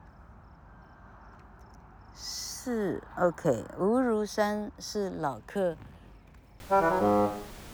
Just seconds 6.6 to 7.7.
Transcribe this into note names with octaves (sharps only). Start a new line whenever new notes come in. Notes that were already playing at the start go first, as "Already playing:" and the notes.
G3
E3
F#3
G#2